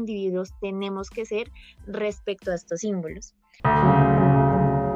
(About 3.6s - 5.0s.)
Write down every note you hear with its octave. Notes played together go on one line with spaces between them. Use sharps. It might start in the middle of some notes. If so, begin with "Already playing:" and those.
D2
C#3 F#3
D2
C#3 F#3
D2
C#3 F#3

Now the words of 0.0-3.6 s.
individuos tenemos que ser respecto a estos símbolos.